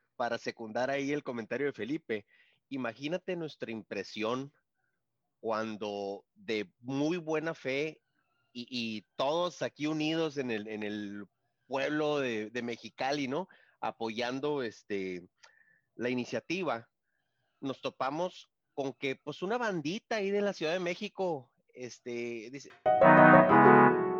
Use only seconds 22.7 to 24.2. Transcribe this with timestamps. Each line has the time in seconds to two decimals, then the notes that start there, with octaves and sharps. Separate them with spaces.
22.86 D#5 F#5
23.01 D#3 F#3 B3 D#4 C#5 E5
23.17 D#5 F#5
23.33 C#5 E5
23.49 C#3 G#3 B3 E4 G#4
23.65 F#4 A4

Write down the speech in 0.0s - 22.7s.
para secundar ahí el comentario de Felipe. Imagínate nuestra impresión cuando de muy buena fe y, y todos aquí unidos en el, en el pueblo de, de Mexicali, ¿no? Apoyando este, la iniciativa, nos topamos con que pues una bandita ahí de la Ciudad de México, este, dice,